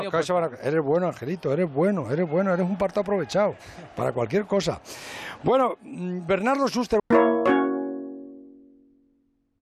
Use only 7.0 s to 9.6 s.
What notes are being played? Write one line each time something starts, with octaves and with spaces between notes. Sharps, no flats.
A#3 E4 C#5
C#4 F#4 C#5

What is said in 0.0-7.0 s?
no, pues eres bueno, Angelito, eres bueno, eres bueno, eres un parto aprovechado para cualquier cosa. Bueno, mm, Bernardo Schuster,